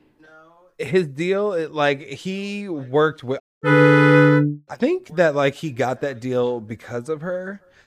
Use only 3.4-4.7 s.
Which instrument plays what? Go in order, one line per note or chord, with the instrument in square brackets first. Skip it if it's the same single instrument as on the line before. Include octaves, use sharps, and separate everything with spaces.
[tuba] D3 [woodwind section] G#4 A4 B4